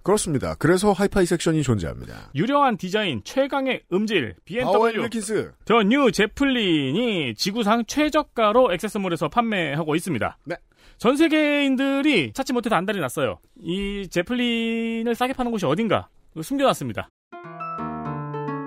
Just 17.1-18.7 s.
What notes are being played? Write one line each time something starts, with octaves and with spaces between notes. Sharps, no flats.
F4
E3
E6
D#2
D3
A4
C#4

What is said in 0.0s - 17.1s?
그렇습니다. 그래서 하이파이 섹션이 존재합니다. 유려한 디자인, 최강의 음질, BMW. 더 뉴 제플린이 지구상 최저가로 XS몰에서 판매하고 있습니다. 네. 전 세계인들이 찾지 못해서 안달이 났어요. 이 Zeppelin을 싸게 파는 곳이 어딘가 숨겨놨습니다.